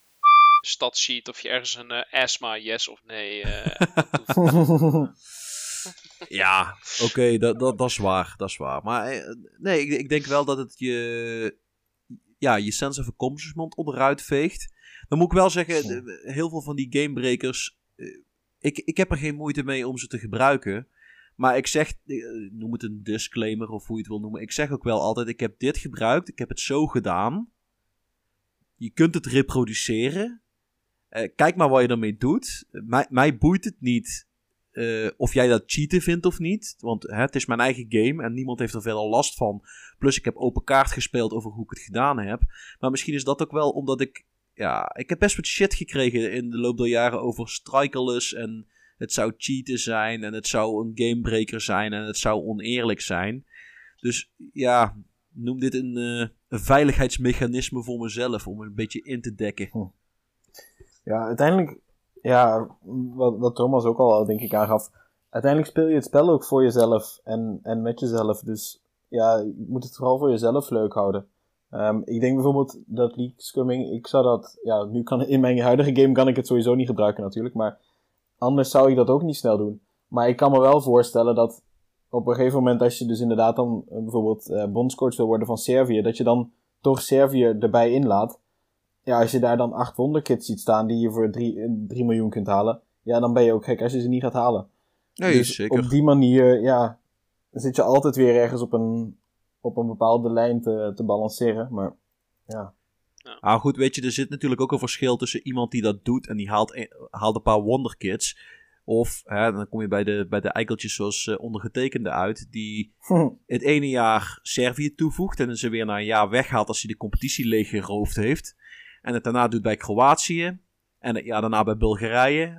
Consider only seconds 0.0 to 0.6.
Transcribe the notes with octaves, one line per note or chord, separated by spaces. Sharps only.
D6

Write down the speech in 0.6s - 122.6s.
stadsheet of je ergens een asthma yes of nee eh, Ja, oké, dat, dat, dat is waar, dat is waar. Maar eh, nee, ik, ik denk wel dat het je, ja, je sense of accomplishment onderuit veegt. Dan moet ik wel zeggen, heel veel van die gamebreakers, eh, ik, ik heb er geen moeite mee om ze te gebruiken. Maar ik zeg, eh, noem het een disclaimer of hoe je het wil noemen. Ik zeg ook wel altijd, ik heb dit gebruikt, ik heb het zo gedaan. Je kunt het reproduceren. Kijk maar wat je ermee doet. Mij, mij boeit het niet eh, of jij dat cheaten vindt of niet. Want hè, het is mijn eigen game en niemand heeft er verder last van. Plus ik heb open kaart gespeeld over hoe ik het gedaan heb. Maar misschien is dat ook wel omdat ik ja, ik heb best wat shit gekregen in de loop der jaren over strikerless en het zou cheaten zijn en het zou een gamebreaker zijn en het zou oneerlijk zijn. Dus ja, noem dit een, eh, een veiligheidsmechanisme voor mezelf om een beetje in te dekken. Ja, uiteindelijk, ja, wat, wat Thomas ook al denk ik aangaf. Uiteindelijk speel je het spel ook voor jezelf en, en met jezelf. Dus ja, je moet het vooral voor jezelf leuk houden. Ehm, ik denk bijvoorbeeld dat league scumming, ik zou dat, ja, nu kan in mijn huidige game kan ik het sowieso niet gebruiken natuurlijk, maar anders zou ik dat ook niet snel doen. Maar ik kan me wel voorstellen dat op een gegeven moment, als je dus inderdaad dan eh, bijvoorbeeld uh, bondscoach wil worden van Servië, dat je dan toch Servië erbij inlaat. Ja, als je daar dan acht wonderkits ziet staan die je voor 3 miljoen kunt halen, ja, dan ben je ook gek als je ze niet gaat halen. Nee, dus zeker. op die manier, ja, zit je altijd weer ergens op een, op een bepaalde lijn te, te balanceren. Maar ja. Ah, goed, weet je, er zit natuurlijk ook een verschil tussen iemand die dat doet en die haalt, een- haalt een paar wonderkits. Of, hè, dan kom je bij de, bij de eikeltjes zoals eh, ondergetekende uit, die het ene jaar Servië toevoegt en ze weer na een jaar weghaalt als hij de competitie leeggeroofd heeft. En het daarna doet bij Kroatië. En het jaar daarna bij Bulgarije.